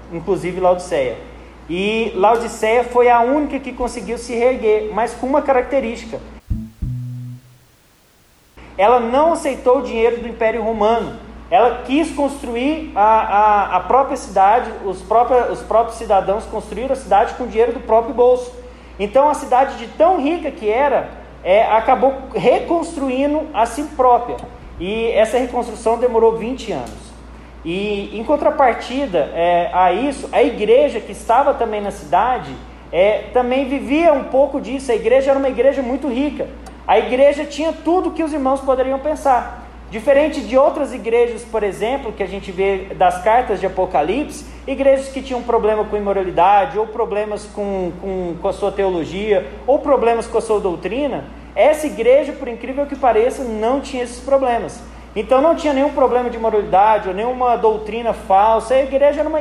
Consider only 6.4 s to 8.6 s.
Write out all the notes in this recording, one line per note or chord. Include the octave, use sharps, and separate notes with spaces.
A2
B2